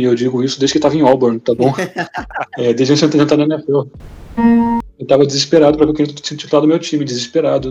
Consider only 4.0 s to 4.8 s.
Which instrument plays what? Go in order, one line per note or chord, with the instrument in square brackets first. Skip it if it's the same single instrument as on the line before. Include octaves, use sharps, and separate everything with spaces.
[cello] A#3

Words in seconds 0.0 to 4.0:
E eu digo isso desde que tava em Auburn, tá bom? é, desde antes de eu entrar na NFL.